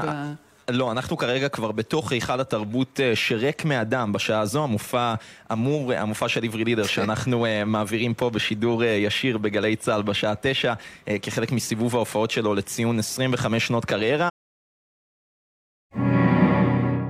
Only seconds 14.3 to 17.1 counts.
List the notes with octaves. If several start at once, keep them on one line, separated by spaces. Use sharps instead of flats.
F2 B2 D#3 F#3 G3 C#4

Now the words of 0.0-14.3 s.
ב... לא, אנחנו כרגע כבר בתוך היכל התרבות אה, שריק מאדם. בשעה הזו המופע אמור, אה, המופע של עברי לידר שאנחנו uh, מעבירים פה בשידור ישיר בגלי צה"ל בשעה תשע כחלק מסיבוב ההופעות שלו לציון 25 שנות קריירה.